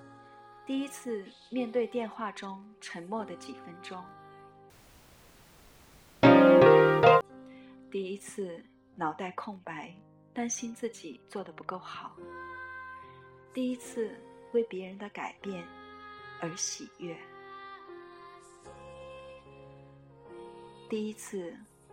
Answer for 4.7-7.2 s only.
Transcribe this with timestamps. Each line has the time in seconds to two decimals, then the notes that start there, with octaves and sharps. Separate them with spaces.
6.23 F3 G3 C#4 D#4
6.61 D#3 G4 A#4
7.03 D#3 A#4 C5 F5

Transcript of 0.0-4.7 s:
第一次面对电话中沉默的几分钟，